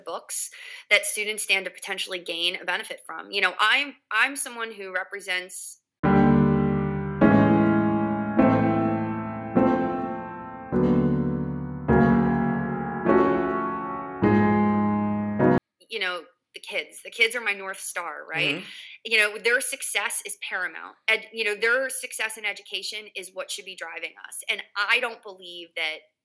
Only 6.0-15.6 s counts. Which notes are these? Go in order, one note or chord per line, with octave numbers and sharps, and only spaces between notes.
D#2 D3 G3
A2 E3 G#3 C#4
A2 E3 A3 C4
F3 A3 C4
D#2 D3 F#3 B3
D2 C#3 F#3 A#3
F3 A3 C#4 F#4
G#2 F3 G#3
C#3 F#3 B3 D#4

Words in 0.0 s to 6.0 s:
books that students stand to potentially gain a benefit from. You know, I'm I'm someone who represents,